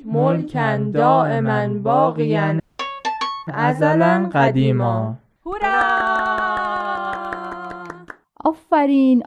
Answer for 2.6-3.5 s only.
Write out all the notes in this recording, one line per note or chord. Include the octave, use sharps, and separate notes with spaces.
C#5
A5
C#6